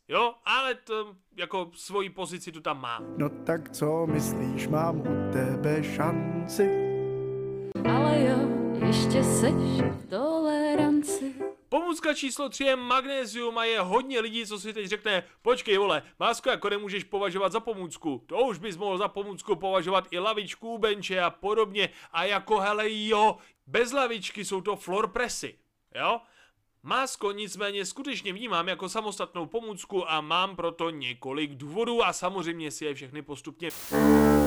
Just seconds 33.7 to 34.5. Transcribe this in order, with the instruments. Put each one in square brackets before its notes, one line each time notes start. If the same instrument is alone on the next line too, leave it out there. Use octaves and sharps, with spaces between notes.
[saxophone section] D2